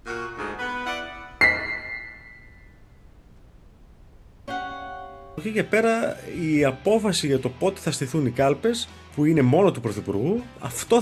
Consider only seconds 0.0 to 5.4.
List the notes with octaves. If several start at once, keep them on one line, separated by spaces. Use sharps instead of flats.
A#2 F#4
D2 G#2
B3 B4
B3 E4 D5 F#5
B6 C7
C#4 G4 F5 F#5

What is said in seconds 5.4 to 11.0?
εκεί και πέρα η απόφαση για το πότε θα στηθούν οι κάλπες, που είναι μόνο του Πρωθυπουργού, αυτό